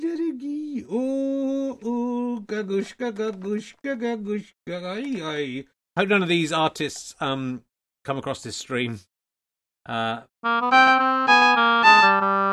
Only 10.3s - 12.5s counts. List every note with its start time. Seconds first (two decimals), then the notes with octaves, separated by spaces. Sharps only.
10.45 A#3
10.61 B3
10.72 C4 G5
11.00 C4
11.28 B3 G#5
11.56 A#3
11.84 G#3 A5
12.02 G3
12.22 G3